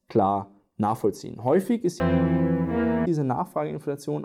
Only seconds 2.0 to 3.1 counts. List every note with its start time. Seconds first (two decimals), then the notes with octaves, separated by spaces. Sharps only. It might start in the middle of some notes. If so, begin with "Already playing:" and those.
Already playing: F2 E3 C4
2.67 E2 E3 A#3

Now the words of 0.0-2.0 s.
klar nachvollziehen. Häufig ist